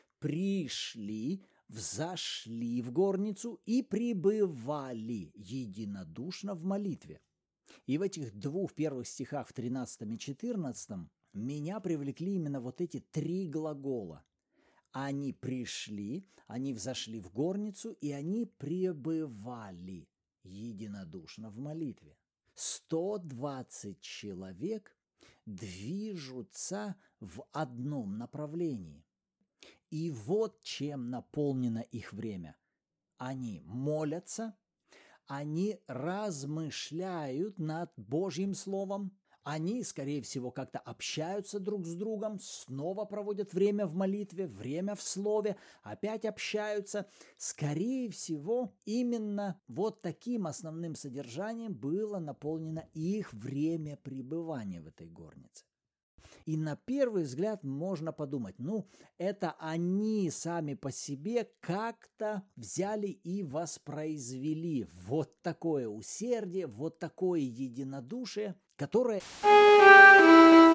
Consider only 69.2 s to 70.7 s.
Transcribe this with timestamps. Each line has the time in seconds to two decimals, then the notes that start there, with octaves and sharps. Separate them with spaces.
69.45 G#4
69.83 G4
70.22 E4